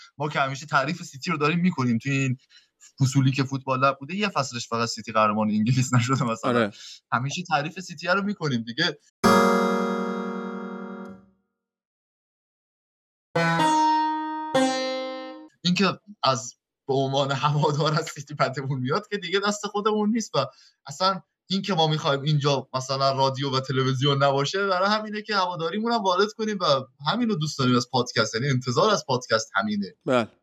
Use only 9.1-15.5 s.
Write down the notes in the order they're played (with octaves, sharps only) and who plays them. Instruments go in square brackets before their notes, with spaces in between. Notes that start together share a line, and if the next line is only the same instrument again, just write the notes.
[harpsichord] F#3 G3 A#3 G#4
[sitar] E3
D#4
C4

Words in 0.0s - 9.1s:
ما که همیشه تعریف سیتی رو داریم می‌کنیم تو این فصولی که فوتبال لب بوده. یه فصلش فقط سیتی قهرمان انگلیس نشده مثلا. آره. همیشه تعریف سیتی رو می‌کنیم دیگه.